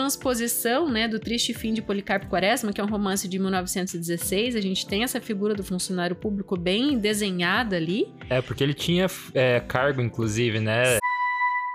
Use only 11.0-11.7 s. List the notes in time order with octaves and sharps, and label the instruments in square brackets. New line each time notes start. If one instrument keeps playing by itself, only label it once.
[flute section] B5